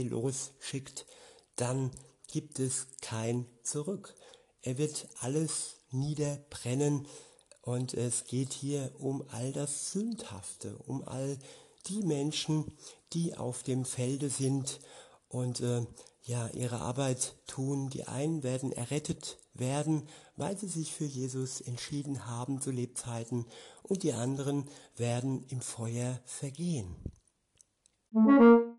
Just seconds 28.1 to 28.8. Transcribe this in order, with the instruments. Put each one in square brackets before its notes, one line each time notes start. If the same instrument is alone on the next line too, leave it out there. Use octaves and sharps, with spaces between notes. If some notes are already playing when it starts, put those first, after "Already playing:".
[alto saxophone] A3
C#4
A#3